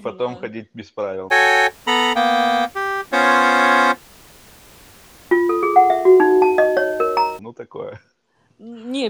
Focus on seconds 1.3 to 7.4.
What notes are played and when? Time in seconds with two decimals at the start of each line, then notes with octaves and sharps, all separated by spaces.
1.31 F#4 A4 C#5 G5 G#5
1.87 B3 A4 A#5 B5
2.16 A#3 B3 G5
2.75 G4
3.12 B3 C#4 F4 C5 C#5
5.31 F4
5.49 A4
5.63 G#4
5.76 F#5
5.90 E5
6.05 F#4
6.20 D#4
6.42 A5
6.58 D#5
6.77 C#5
7.00 A#4
7.17 A#5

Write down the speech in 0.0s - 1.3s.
потом ходить без правил.